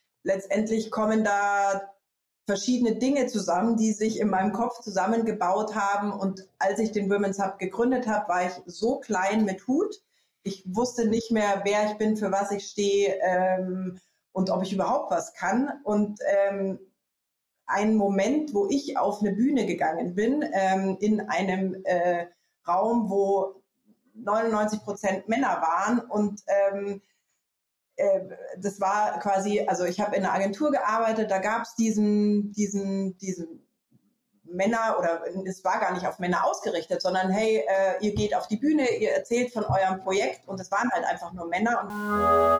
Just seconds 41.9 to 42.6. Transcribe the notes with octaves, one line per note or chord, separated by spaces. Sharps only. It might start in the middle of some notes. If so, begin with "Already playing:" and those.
Already playing: G#3
E2 G#4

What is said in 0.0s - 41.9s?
letztendlich kommen da verschiedene Dinge zusammen, die sich in meinem Kopf zusammengebaut haben. Und als ich den Women's Hub gegründet habe, war ich so klein mit Hut. Ich wusste nicht mehr, wer ich bin, für was ich stehe ähm, und ob ich überhaupt was kann. Und ähm, ein Moment, wo ich auf eine Bühne gegangen bin, ähm, in einem äh, Raum, wo 99 Prozent Männer waren und ähm, äh, das war quasi, also ich habe in einer Agentur gearbeitet, da gab es diesen, diesen, diesen Männer oder es war gar nicht auf Männer ausgerichtet, sondern hey, äh, ihr geht auf die Bühne, ihr erzählt von eurem Projekt und es waren halt einfach nur Männer und